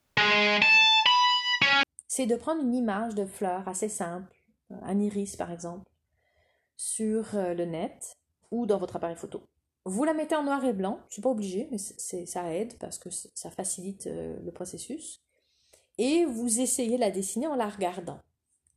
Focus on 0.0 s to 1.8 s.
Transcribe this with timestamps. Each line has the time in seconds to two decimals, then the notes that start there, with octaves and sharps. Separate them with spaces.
0.17 G#3
0.62 A5
1.06 B5
1.62 C#4